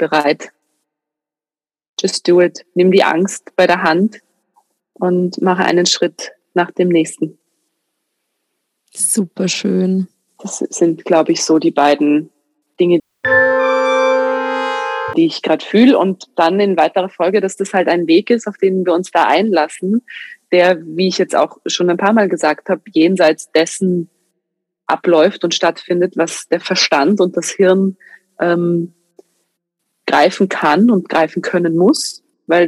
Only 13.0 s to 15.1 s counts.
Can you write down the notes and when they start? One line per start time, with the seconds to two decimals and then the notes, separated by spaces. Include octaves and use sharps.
13.25 C4 A4 A#4 C5 A6
13.60 D6
14.24 G#4